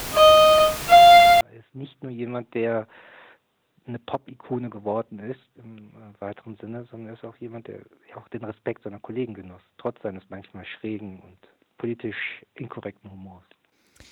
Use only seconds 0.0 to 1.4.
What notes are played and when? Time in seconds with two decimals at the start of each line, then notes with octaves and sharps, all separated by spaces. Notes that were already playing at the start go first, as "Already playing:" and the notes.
0.14 D#5
0.89 F5